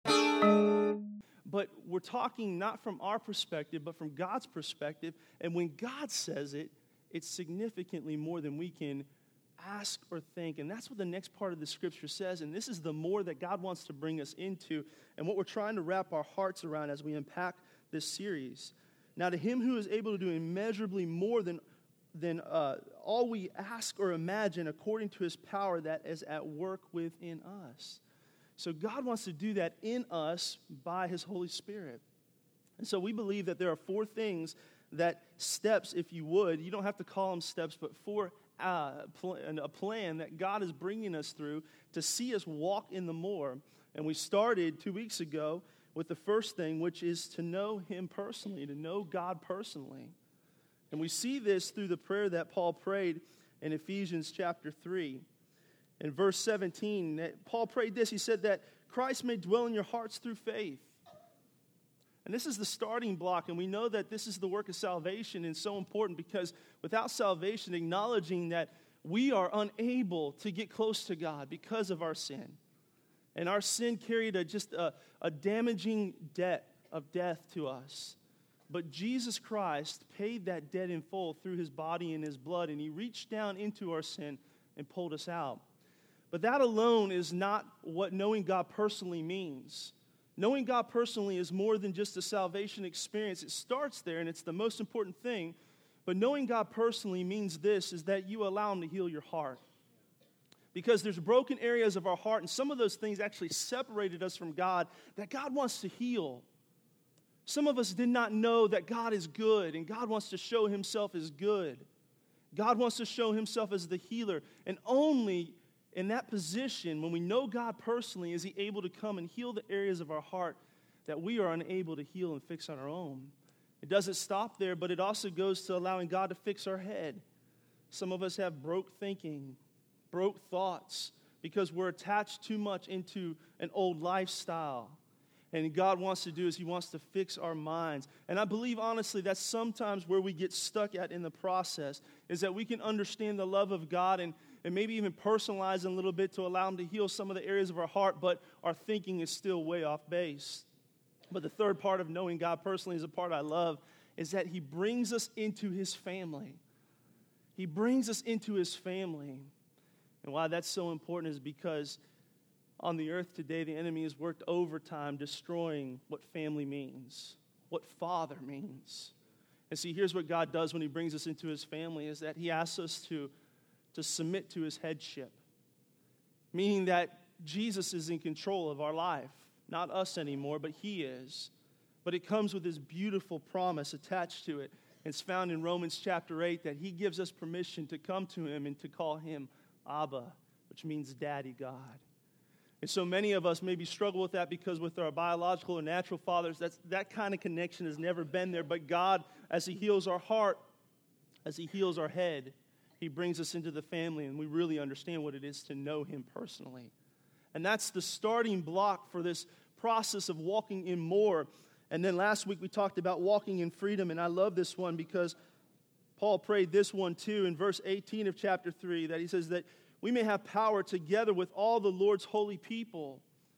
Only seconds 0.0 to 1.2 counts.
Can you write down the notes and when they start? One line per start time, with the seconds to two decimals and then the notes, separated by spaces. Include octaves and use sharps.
0.05 A3 D4 G#4
0.42 G#3 D#5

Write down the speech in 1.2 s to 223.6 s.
But we're talking not from our perspective, but from God's perspective. And when God says it, it's significantly more than we can ask or think. And that's what the next part of the scripture says. And this is the more that God wants to bring us into, and what we're trying to wrap our hearts around as we unpack this series. Now, to him who is able to do immeasurably more than than uh, all we ask or imagine according to his power that is at work within us. So God wants to do that in us by his Holy Spirit. And so we believe that there are four things that steps, if you would, you don't have to call them steps, but four uh, pl- a plan that God is bringing us through to see us walk in the more. And we started two weeks ago with the first thing, which is to know Him personally, to know God personally. And we see this through the prayer that Paul prayed in Ephesians chapter 3. In verse 17, Paul prayed this. He said that Christ may dwell in your hearts through faith. And this is the starting block, and we know that this is the work of salvation and so important because without salvation, acknowledging that we are unable to get close to God because of our sin. And our sin carried a, just a, a damaging debt of death to us. But Jesus Christ paid that debt in full through his body and his blood, and he reached down into our sin and pulled us out. But that alone is not what knowing God personally means. Knowing God personally is more than just a salvation experience. It starts there, and it's the most important thing. But knowing God personally means this is that you allow him to heal your heart. Because there's broken areas of our heart, and some of those things actually separated us from God that God wants to heal. Some of us did not know that God is good and God wants to show himself as good. God wants to show himself as the healer. And only in that position, when we know God personally, is he able to come and heal the areas of our heart that we are unable to heal and fix on our own. It doesn't stop there, but it also goes to allowing God to fix our head. Some of us have broke thinking, broke thoughts, because we're attached too much into an old lifestyle and God wants to do is He wants to fix our minds. And I believe, honestly, that's sometimes where we get stuck at in the process, is that we can understand the love of God and, and maybe even personalize a little bit to allow Him to heal some of the areas of our heart, but our thinking is still way off base. But the third part of knowing God personally is a part I love, is that He brings us into His family. He brings us into His family. And why that's so important is because on the earth today, the enemy has worked overtime destroying what family means, what father means. And see, here's what God does when he brings us into his family is that he asks us to, to submit to his headship, meaning that Jesus is in control of our life, not us anymore, but he is. But it comes with this beautiful promise attached to it. It's found in Romans chapter 8 that he gives us permission to come to him and to call him Abba, which means daddy God. And so many of us maybe struggle with that because with our biological or natural fathers, that's, that kind of connection has never been there. But God, as He heals our heart, as He heals our head, He brings us into the family and we really understand what it is to know Him personally. And that's the starting block for this process of walking in more. And then last week we talked about walking in freedom, and I love this one because Paul prayed this one too in verse 18 of chapter 3 that he says that we may have power together with all the Lord's holy people.